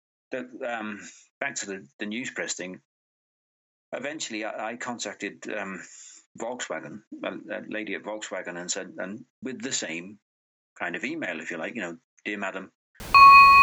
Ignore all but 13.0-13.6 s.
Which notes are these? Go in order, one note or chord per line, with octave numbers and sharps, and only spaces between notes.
C#6